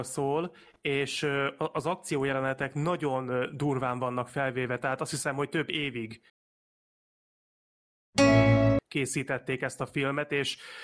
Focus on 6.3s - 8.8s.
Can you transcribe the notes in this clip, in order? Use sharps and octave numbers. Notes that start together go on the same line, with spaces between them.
A1 A#2 C#4 E5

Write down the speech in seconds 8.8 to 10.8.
készítették ezt a filmet, és